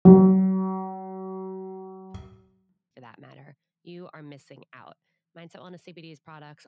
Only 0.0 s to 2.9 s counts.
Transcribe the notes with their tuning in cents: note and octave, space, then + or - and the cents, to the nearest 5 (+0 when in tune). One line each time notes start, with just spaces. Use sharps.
F#3 +40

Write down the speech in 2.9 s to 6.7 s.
for that matter, you are missing out. Mindset Wellness CBD's products,